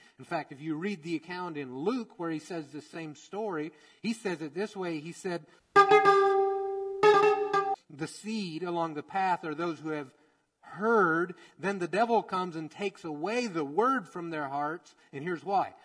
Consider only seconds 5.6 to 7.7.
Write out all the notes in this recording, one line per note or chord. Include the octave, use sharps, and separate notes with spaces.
G4
G#4
G4
G#4
G4
G#4
G4